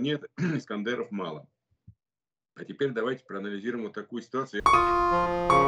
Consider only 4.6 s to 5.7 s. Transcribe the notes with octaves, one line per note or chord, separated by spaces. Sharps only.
C#6
F4 D#6
F3
C#3 C#6